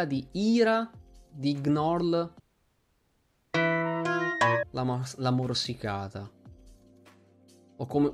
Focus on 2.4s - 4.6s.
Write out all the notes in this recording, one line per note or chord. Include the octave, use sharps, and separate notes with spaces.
E3 B6
A#5
F4 G#6
A#6
A#2 B5 C#6 G#6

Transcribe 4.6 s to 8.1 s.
la, la morsicata. O come,